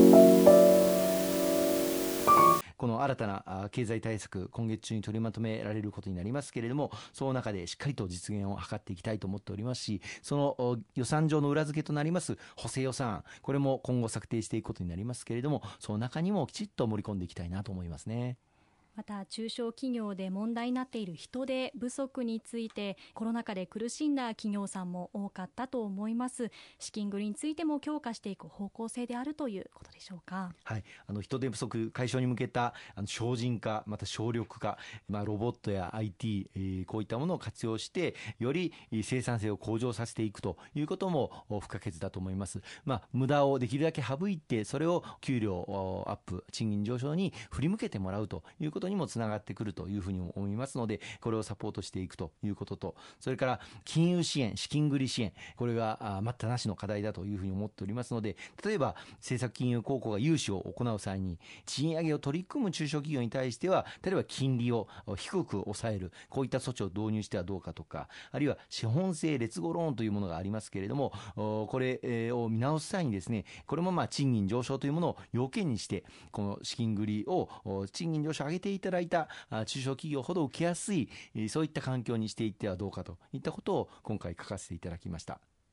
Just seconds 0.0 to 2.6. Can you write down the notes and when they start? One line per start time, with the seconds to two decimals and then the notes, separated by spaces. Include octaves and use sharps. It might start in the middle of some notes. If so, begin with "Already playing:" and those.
Already playing: F#3 A#3 C#4 E4
0.13 E5
0.46 D5
2.27 D6
2.37 C#6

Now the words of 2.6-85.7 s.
この新たな経済対策、今月中に取りまとめられることになりますけれども、その中でしっかりと実現を図っていきたいと思っておりますし、その予算上の裏付けとなります補正予算、これも今後策定していくことになりますけれども、その中にもきちっと盛り込んでいきたいなと思いますね。また中小企業で問題になっている人手不足についてコロナ禍で苦しんだ企業さんも多かったと思います。資金繰りについても強化していく方向性であるということでしょうか。はい。あの人手不足解消に向けたあの省人化また省力化 まあロボットや IT、えー、こういったものを活用してより生産性を向上させていくということも不可欠だと思います。まあ無駄をできるだけ省いてそれを給料アップ賃金上昇に振り向けてもらうということにもつながってくるというふうに思いますので、これをサポートしていくということと、それから金融支援、資金繰り支援、これが待ったなしの課題だというふうに思っておりますので、例えば政策金融公庫が融資を行う際に、賃上げを取り組む中小企業に対しては、例えば金利を低く抑える、こういった措置を導入してはどうかとか、あるいは資本性劣後ローンというものがありますけれども、これを見直す際にですね、これもまあ賃金上昇というものを要件にして、この資金繰りを賃金上昇を上げていただいた中小企業ほど受けやすい、そういった環境にしていってはどうかといったことを今回書かせていただきました。